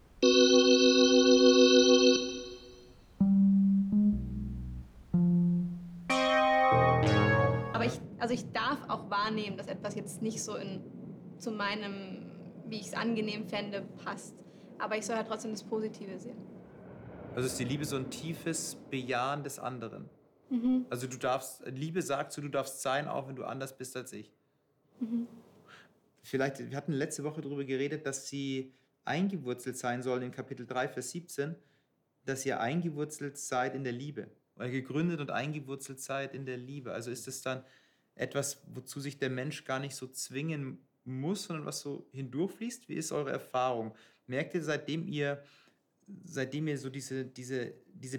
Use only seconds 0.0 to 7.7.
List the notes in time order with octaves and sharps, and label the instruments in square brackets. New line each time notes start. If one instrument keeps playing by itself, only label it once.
[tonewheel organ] C4 F#4 B4
[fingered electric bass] G3
G#3
B1
F3
[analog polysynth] C4 D#5 C#6 [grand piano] D7
[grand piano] E1
[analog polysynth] G#2 C#5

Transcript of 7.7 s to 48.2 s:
Aber ich, also ich darf auch wahrnehmen, dass etwas jetzt nicht so in, zu meinem, wie ich es angenehm fände, passt. Aber ich soll halt trotzdem das Positive sehen. Also ist die Liebe so ein tiefes Bejahen des anderen? Mhm. Also du darfst, Liebe sagt so, du darfst sein, auch wenn du anders bist als ich. Mhm. Vielleicht, wir hatten letzte Woche darüber geredet, dass sie eingewurzelt sein sollen in Kapitel 3, Vers 17, dass ihr eingewurzelt seid in der Liebe. Oder gegründet und eingewurzelt seid in der Liebe. Also ist es dann etwas, wozu sich der Mensch gar nicht so zwingen muss, sondern was so hindurchfließt? Wie ist eure Erfahrung? Merkt ihr, seitdem ihr, seitdem ihr so diese, diese, diese